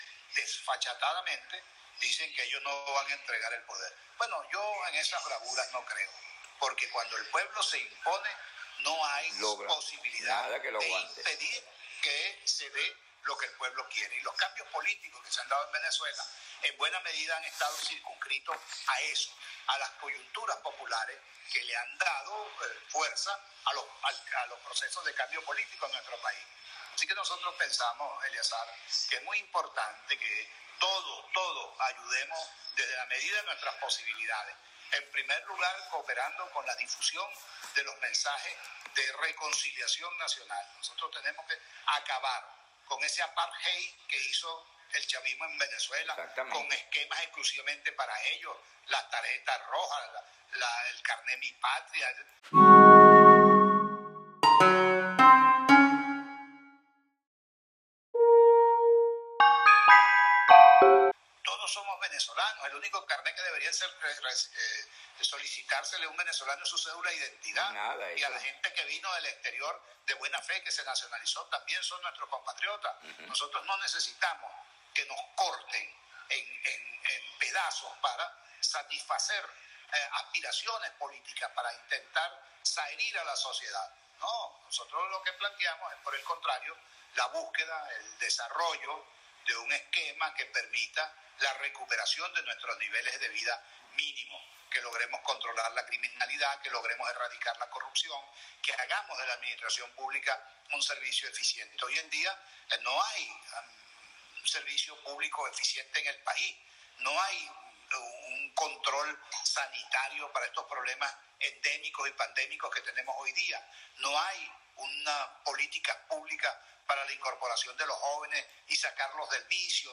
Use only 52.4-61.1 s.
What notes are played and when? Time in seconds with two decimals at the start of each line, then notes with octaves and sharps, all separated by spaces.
52.55 D#3 G3 G#3 C4 F#4 C#6
54.43 A#5
54.60 F#3
55.19 C4
55.69 C#4
58.16 A#4
59.40 G#5 C#6 G6
59.66 D#6 G#6 D7 D#7
59.88 G#5 B5 G6 G#6 B6 C7
60.48 F5 F#5 A5 C#6 G6
60.82 G4